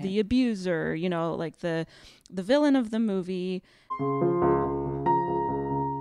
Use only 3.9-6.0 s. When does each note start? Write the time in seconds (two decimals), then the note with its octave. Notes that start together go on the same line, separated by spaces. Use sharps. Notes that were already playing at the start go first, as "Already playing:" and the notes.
Already playing: C6
3.99 C#3
4.21 F3
4.42 C#2
4.64 C#2
4.85 C#3
5.06 F3 A#5
5.28 C#2
5.48 C#2
5.70 C#3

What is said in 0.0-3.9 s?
the abuser, you know, like the the villain of the movie